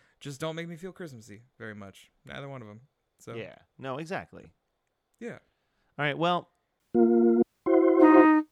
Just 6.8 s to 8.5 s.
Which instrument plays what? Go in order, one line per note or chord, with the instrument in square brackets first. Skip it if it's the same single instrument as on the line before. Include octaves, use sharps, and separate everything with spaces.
[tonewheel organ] A#3 F4
E4 F#4 C5
[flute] D#4